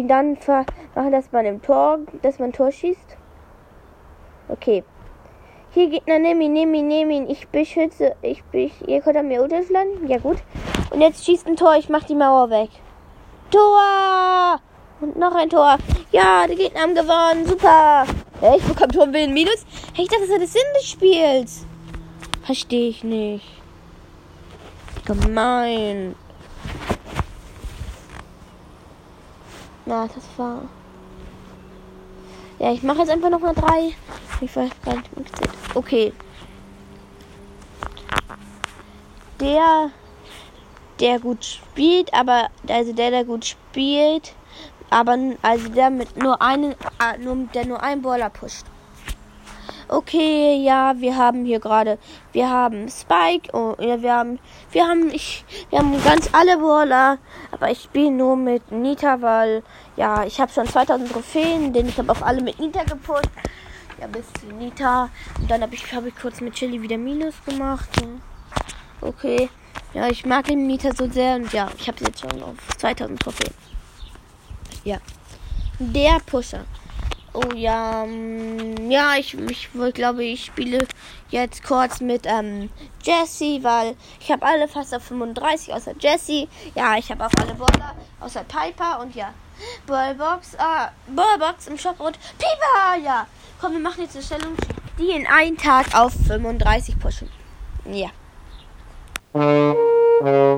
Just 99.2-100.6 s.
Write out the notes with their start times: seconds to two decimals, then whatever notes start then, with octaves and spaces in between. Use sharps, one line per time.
99.35 D3
99.73 A#4
100.21 C#3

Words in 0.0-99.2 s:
ihn dann machen, dass man im Tor, dass man Tor schießt. Okay. Hier Gegner, nimm ihn, nimm ihn, nimm ihn. Ich beschütze, ich, ich ihr könnt an mir unterschlagen. Ja gut. Und jetzt schießt ein Tor, ich mach die Mauer weg. Tor! Und noch ein Tor. Ja, die Gegner haben gewonnen. Super. Hey, ich bekomme Tor Willen Minus. Hey, ich dachte, das ist der Sinn des Spiels. Verstehe ich nicht. Gemein. Na, das war. Ja, ich mache jetzt einfach noch mal drei. Ich weiß gar nicht, Okay. Der, der gut spielt, aber also der, der gut spielt, aber also der mit nur einen, äh, nur der nur einen Baller pusht. Okay, ja, wir haben hier gerade, wir haben Spike und ja, wir haben, wir haben, ich, wir haben ganz alle Brawler, aber ich spiele nur mit Nita, weil, ja, ich habe schon 2000 Trophäen, denn ich habe auf alle mit Nita gepusht. Ja, bis zu Nita. Und dann habe ich, habe ich kurz mit Chili wieder Minus gemacht. Ne? Okay. Ja, ich mag den Nita so sehr und ja, ich habe jetzt schon auf 2000 Trophäen. Ja. Der Pusher. Oh ja, mm, ja, ich, ich glaube, ich spiele jetzt kurz mit ähm, Jesse, weil ich habe alle fast auf 35 außer Jesse. Ja, ich habe auch alle Baller außer Piper und ja, Ballbox, äh, Ballbox im Shop und Piper, ja. Komm, wir machen jetzt eine Stellung, die in einen Tag auf 35 pushen. Ja.